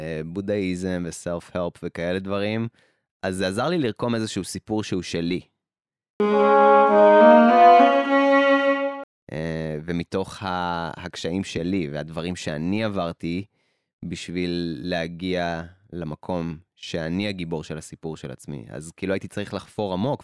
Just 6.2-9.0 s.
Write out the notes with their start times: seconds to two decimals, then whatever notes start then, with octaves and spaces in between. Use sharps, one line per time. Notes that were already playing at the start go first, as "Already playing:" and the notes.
Already playing: G#3
6.33 C#4
6.90 G#3 D#4
7.20 A#3
7.49 B3 F4
7.79 C#4
8.09 C#4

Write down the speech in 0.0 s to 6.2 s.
בודהיזם וסלף הלפ וכאלה דברים אז זה עזר לי לרקום איזשהו סיפור שהוא שלי.